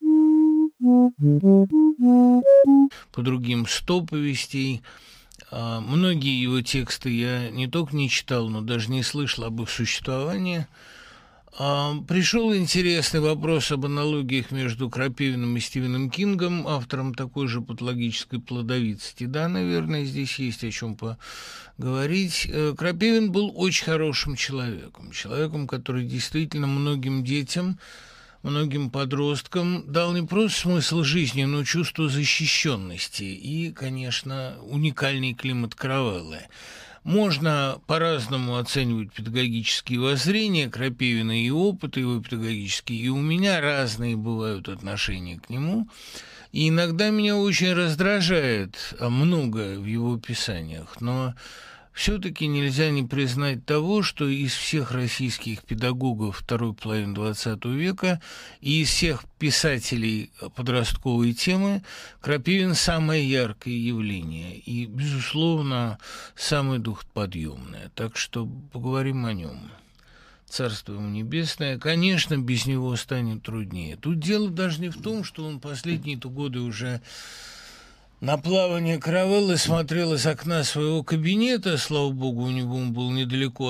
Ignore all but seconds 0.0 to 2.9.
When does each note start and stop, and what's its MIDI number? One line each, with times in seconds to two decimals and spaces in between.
0.03 0.65 63
0.82 1.06 59
1.20 1.38 50
1.42 1.63 55
1.71 1.88 63
2.00 2.42 59
2.44 2.62 73
2.66 2.83 61